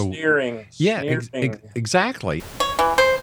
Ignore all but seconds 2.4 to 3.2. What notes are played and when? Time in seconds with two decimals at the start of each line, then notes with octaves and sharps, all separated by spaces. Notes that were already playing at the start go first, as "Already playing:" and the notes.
2.60 C#5
2.79 E3
2.98 C5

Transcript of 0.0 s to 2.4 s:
Sneering, Yeah, ex- sneering. ex- exactly.